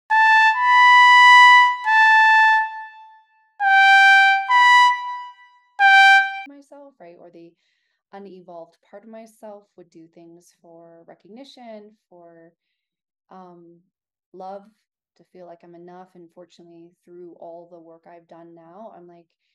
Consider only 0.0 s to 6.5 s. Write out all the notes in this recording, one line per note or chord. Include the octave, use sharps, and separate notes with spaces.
A5
B5
A5
G5
B5
G5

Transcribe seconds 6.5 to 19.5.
myself right or the unevolved part of myself would do things for recognition for um love to feel like i'm enough. And fortunately through all the work i've done now i'm like